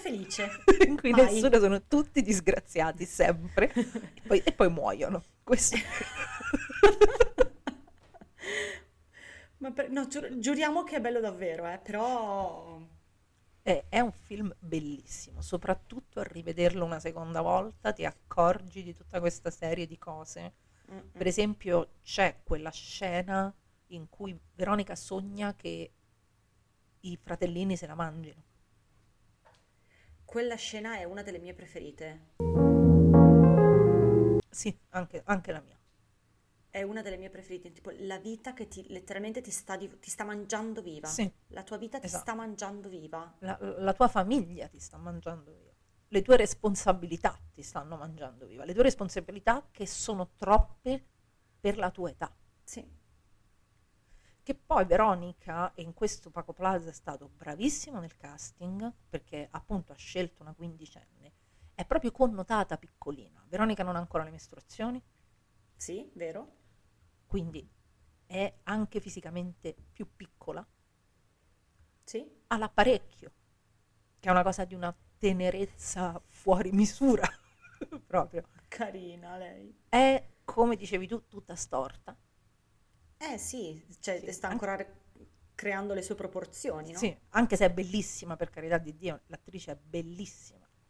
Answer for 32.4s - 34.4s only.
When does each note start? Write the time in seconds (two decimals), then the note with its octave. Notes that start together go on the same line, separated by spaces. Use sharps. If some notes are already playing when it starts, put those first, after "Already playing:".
Already playing: E2 A#4
32.55 E3 A#3 C#4
32.84 E2
33.14 E3 A#3 C#4
33.43 C2 C5
33.57 G#4
33.72 A#2 G3 G4
33.87 F4
34.01 C2 E4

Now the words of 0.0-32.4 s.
è felice. In cui Mai. nessuno sono tutti disgraziati sempre e poi, e poi muoiono. Questo Ma per- no, giur- giuriamo che è bello davvero, eh, però... è, è un film bellissimo, soprattutto a rivederlo una seconda volta ti accorgi di tutta questa serie di cose. Mm-mm. Per esempio, c'è quella scena in cui Veronica sogna che i fratellini se la mangino. Quella scena è una delle mie preferite.